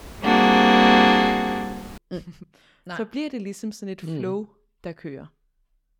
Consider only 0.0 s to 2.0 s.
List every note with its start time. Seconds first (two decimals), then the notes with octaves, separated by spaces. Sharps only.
0.24 G3 A#3 C4 D4 F#4 G#4